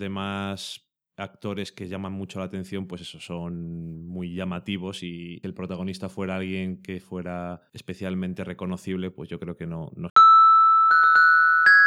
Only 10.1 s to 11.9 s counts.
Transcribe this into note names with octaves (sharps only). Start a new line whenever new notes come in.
E6
F#6
E6
F#6
G#6